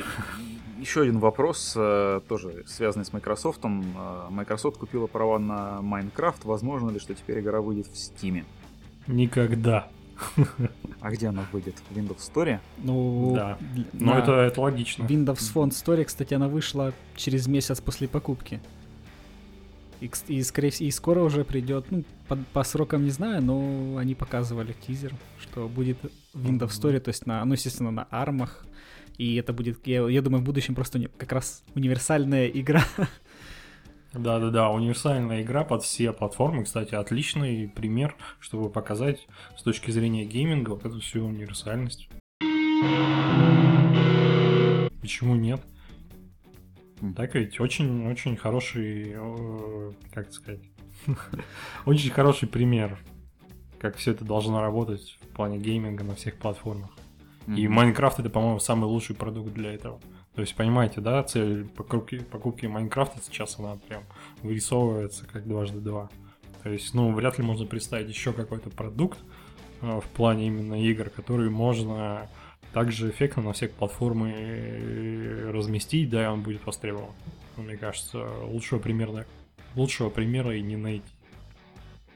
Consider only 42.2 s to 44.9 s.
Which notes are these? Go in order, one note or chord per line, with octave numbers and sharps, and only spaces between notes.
D#4
C#3 D#4 B4
C3 E3
F#4 A#4 B4